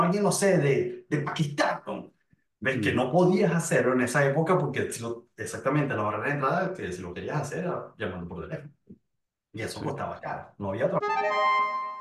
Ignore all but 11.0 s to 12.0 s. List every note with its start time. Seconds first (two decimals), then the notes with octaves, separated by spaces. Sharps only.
11.02 G#4
11.09 A5
11.16 G5
11.23 D#5
11.30 C6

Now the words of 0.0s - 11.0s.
alguien, no sé, de, de Pakistán. ¿no? Ves que ujú, no podías hacerlo en esa época porque si lo- exactamente la barrera de entrada, que si lo querías hacer era llamando por teléfono. Y eso sí, costaba caro. No había otra